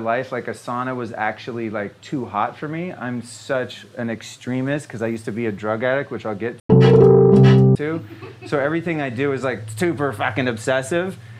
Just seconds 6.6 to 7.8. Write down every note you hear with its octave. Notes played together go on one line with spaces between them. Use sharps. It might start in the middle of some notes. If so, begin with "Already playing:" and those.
C3 F#3 A4
A#4
A4
G4
C3 G3